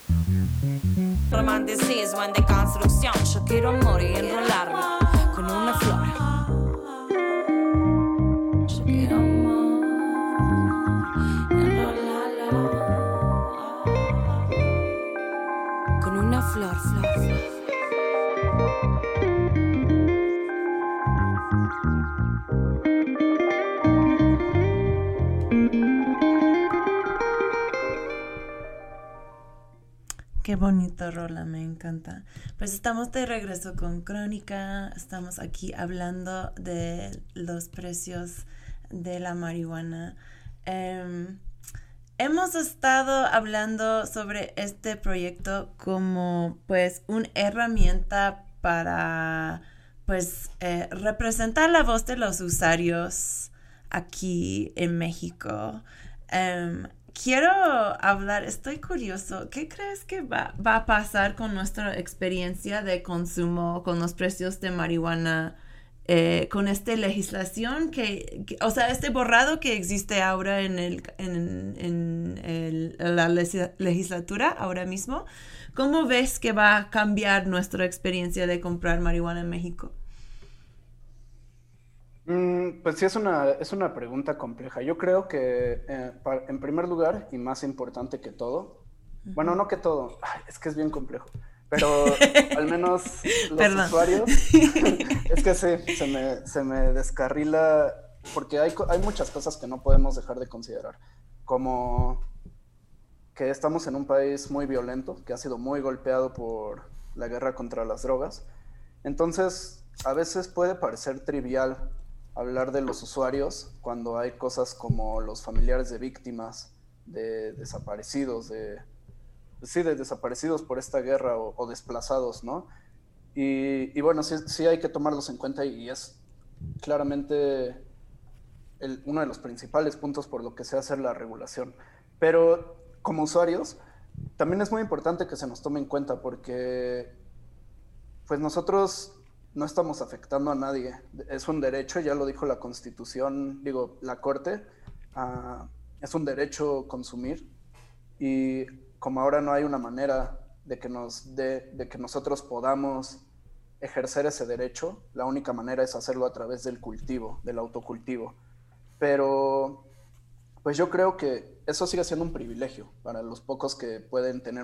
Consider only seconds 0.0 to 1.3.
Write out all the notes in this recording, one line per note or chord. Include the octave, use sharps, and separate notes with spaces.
E2
F#2
E1
C#3
F#2
F#3
C#2